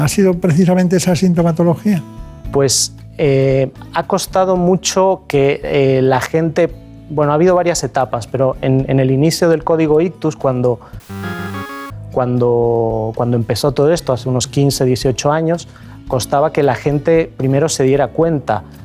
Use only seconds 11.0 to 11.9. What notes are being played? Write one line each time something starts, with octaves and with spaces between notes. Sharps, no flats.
G2
F3 G#4
G2
C#4 G#4
C#4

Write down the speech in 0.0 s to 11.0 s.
¿Ha sido precisamente esa sintomatología? Pues eh, ha costado mucho que eh, la gente, bueno, ha habido varias etapas, pero en, en el inicio del código ictus, cuando,